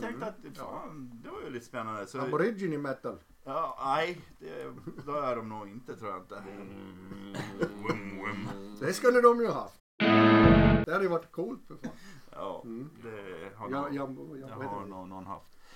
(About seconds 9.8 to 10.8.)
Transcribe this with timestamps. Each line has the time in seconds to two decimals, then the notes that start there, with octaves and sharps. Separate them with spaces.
10.01 A2 G#3 A3 B3 E4
10.44 F#1 E3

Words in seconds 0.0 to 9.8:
tänkte att fan, det var ju lite spännande. Så, Aborigine metal. ja, nej, det, då är de nog inte tror jag inte. Det skulle de ju haft.